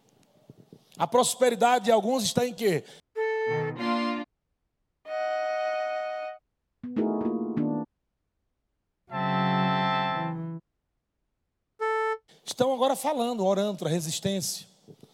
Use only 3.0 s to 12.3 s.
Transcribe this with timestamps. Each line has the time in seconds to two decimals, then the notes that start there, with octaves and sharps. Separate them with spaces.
3.15 A4
3.46 B2 D#3
3.78 A#3 D4 F4 C6
5.07 D#5 F#5
6.84 B3
6.96 A3 D#4 E4 F#4 G#4 A#4
7.21 A#3 F4
7.57 D#3 A#3 B3 D4
9.11 C#3 F#3 C4 E5 A5
10.12 E3
11.81 A4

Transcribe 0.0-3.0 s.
A prosperidade de alguns está em quê?